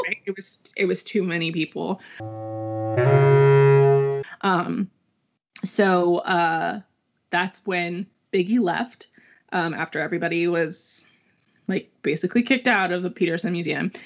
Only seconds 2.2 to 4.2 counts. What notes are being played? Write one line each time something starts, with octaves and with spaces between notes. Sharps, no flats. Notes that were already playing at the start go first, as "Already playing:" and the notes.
Already playing: A2
B2
C#3